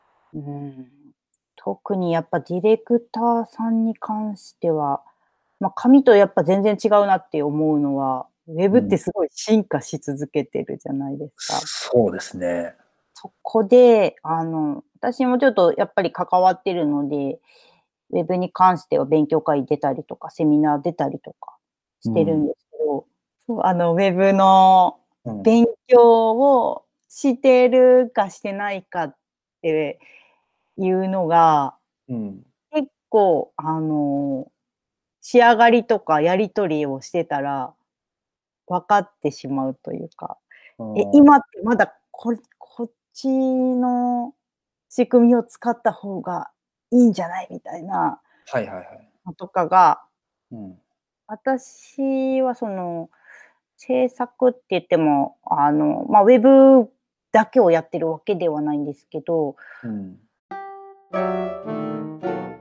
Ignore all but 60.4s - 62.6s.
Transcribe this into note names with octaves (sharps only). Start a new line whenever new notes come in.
G4
D#2 F#3 F4 G4 C#5 D5 E5
A#2 D3 D#3 A3
D#2 B2 D#3 F#3 F4 A4